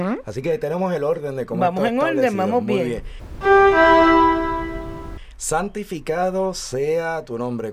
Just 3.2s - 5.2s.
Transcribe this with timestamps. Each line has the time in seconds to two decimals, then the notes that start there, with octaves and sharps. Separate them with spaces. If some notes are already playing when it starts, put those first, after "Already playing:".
3.42 G4
3.75 E4